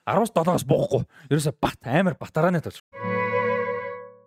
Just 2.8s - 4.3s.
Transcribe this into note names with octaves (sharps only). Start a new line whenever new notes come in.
A2 F#3 A3 B4 C#5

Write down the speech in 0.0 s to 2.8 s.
10-аас 7-аас буухгүй. Ерөөсө бат амар батарааны тоглож.